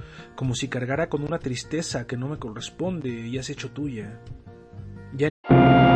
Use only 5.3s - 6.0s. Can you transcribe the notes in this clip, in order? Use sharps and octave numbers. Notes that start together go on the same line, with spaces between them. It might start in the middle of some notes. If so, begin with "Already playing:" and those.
C#2 C3 F3 F5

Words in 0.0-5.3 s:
como si cargara con una tristeza que no me corresponde y has hecho tuya. Ya